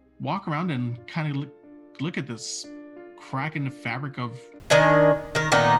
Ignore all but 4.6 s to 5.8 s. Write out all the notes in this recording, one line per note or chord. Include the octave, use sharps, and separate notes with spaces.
D#3 D4 D#5 G#5
D#3 A#4
A#2 D#3 B3 D#4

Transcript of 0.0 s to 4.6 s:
walk around and kind of look, look at this crack in the fabric of